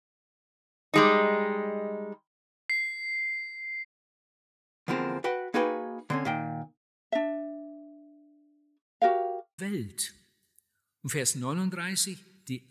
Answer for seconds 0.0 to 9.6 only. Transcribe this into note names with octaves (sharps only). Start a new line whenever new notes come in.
G3 G#3 D#4
C7
E2 D3 F3 A#3 C4
F#4 B4 F#5 G5
A#3 D#4 F#4 G#4 B4 G5
D3 C4 C#4
A#2 D#3 G5
D4 E5
F#4 G4 A#4 F5